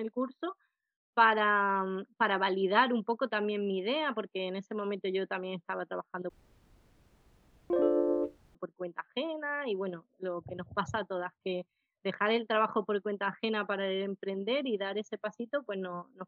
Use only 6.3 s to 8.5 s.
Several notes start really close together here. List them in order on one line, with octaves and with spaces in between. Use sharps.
F4 C5 D5 D4 A4